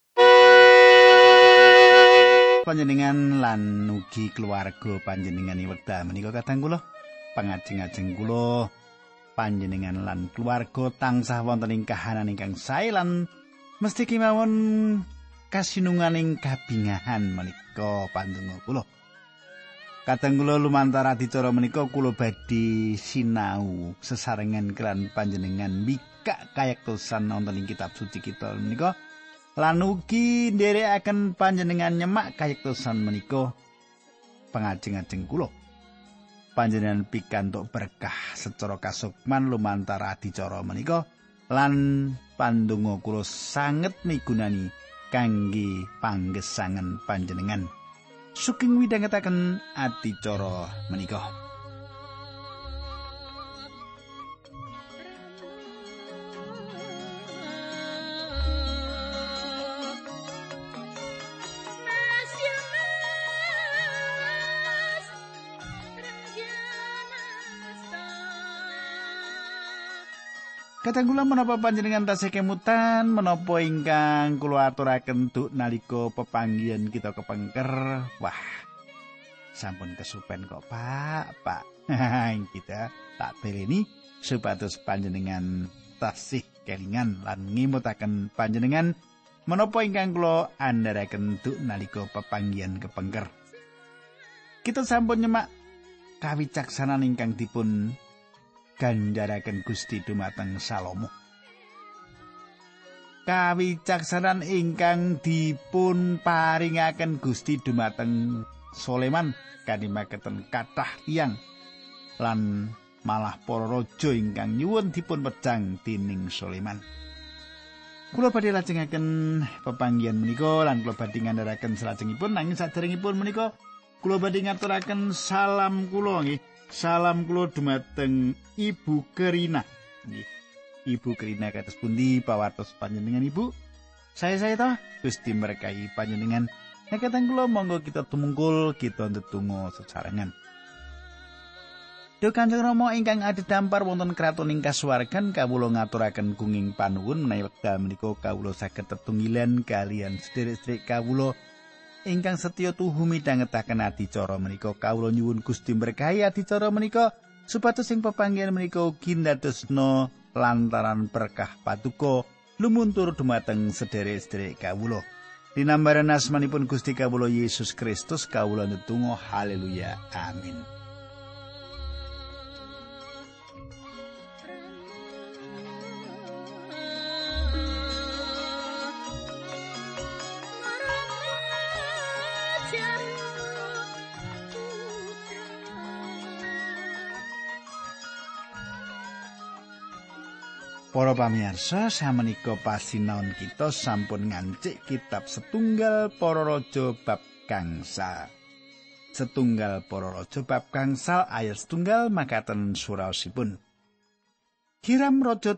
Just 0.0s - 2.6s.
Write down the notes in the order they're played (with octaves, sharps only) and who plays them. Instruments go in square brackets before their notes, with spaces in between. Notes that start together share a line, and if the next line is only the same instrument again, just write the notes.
[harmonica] F#4 B4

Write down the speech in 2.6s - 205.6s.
panjenengan lan ugi keluarga panjenengan wekdal menika kadang kula pangajeng-ajeng kula panjenengan lan keluarga tansah wonten ing kahanan ingkang sae lan mesti kemawon kasinunganing kabingahan menika pandonga kula. Kadang kula lumantar adicara menika kula badhe sinau sesarengan kelan panjenengan mika kayektosan wonten ing kitab suci kita menika lan ugi nderekaken panjenengan nyemak kayektosan menika pangajeng-ajeng kula. Panjenengan pikantuk berkah secara kasukman lumantar adicara menika lan pandonga kula sanget migunani kangge panggesangan panjenengan. Suking widhangetaken adicara menika. Kadang kula menapa panjenengan tasih kemutan menapa ingkang kula aturaken duk nalika pepanggihan kita kepengker. Wah. Sampun kesupen kok, Pak. Pak. kita tak bereni supados panjenengan tasih kelingan lan ngimutaken panjenengan menapa ingkang kula andharaken duk nalika pepanggihan kepengker. Kita sampun nyemak kawicaksanan ingkang dipun ganjaraken Gusti dumateng Salomo. Kawicaksanan ingkang dipun paringaken Gusti dumateng Soleman kadimaketen kathah tiyang lan malah para raja ingkang nyuwun dipun pedang tining Soleman. Kula badhe lajengaken pepanggihan menika lan kula badhe ngandharaken salajengipun nanging saderengipun menika kula badhe ngaturaken salam kula nggih Salam kula dumateng Ibu Kerina. Nggih. Ibu Kerina kados pundi pawartos panjenengan Ibu? Saya saya toh Gusti berkahi panjenengan. Nek kateng kula monggo kita tumungkul kita ndedonga sesarengan. Duh Kanjeng Rama ingkang adhedhampar wonten kraton ing kasuwargan kawula ngaturaken gunging panuwun menawi wekdal menika kawula saged tetunggilan kalian sedherek-sedherek kawula ingkang setya tuhu midhangetaken adicara menika. Kawula nyuwun Gusti berkahi adicara menika. Supados sing pepanggihan menika ugi ndadosna lantaran berkah patuko lumuntur dumateng sederek-sederek kawula. Dinambaran asmanipun Gusti kawula Yesus Kristus kawula netunggal haleluya. Amin Para pamirsa, samenika pasinaon kita sampun ngancik kitab setunggal para raja bab gangsa. Setunggal para raja bab gangsal ayat setunggal makaten suraosipun. Hiram raja